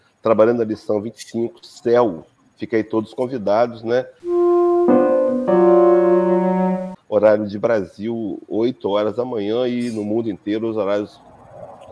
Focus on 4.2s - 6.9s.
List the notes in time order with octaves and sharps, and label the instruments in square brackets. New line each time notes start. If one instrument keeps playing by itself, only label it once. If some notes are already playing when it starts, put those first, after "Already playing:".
[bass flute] F4
[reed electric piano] B3 D4 C5
[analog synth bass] F#3 [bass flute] F4 [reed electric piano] D5